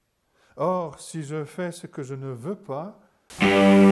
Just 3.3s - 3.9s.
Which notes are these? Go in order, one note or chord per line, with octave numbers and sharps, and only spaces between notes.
G2 G3